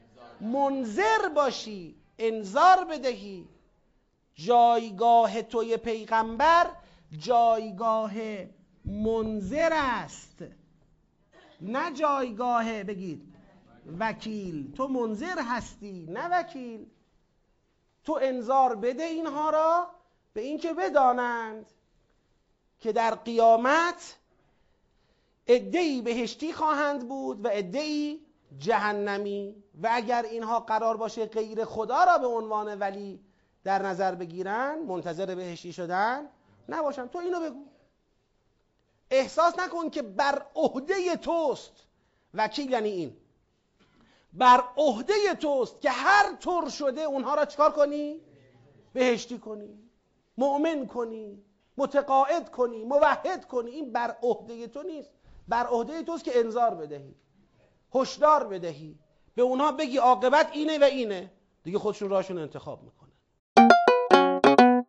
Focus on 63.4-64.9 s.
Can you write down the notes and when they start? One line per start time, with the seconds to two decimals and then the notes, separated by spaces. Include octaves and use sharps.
63.57 A#3 G5
63.70 F5
63.88 B4
64.11 F#3 C#4
64.44 C#3 C#4
64.58 B3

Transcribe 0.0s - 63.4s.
منظر باشی انذار بدهی. جایگاه توی پیغمبر جایگاه منظر است. نه جایگاه بگید وکیل. تو منظر هستی نه وکیل. تو انظار بده اینها را به اینکه بدانند که در قیامت ادهی بهشتی خواهند بود و ادهی جهنمی. و اگر اینها قرار باشه غیر خدا را به عنوان ولی در نظر بگیرن منتظر بهشتی شدن نباشن. تو اینو بگو. احساس نکن که بر عهده توست وکیل یعنی این. بر عهده توست که هر طور شده اونها را چکار کنی؟ بهشتی کنی مؤمن کنی متقاعد کنی موحد کنی. این بر عهده تو نیست. بر عهده توست که انذار بدهی هشدار بدهی. به اونها بگی عاقبت اینه و اینه. دیگه خودشون راشون انتخاب می‌کنن.